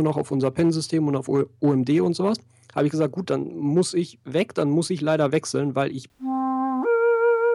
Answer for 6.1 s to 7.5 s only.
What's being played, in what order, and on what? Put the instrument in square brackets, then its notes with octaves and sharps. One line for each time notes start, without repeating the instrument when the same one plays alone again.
[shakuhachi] C4
A#4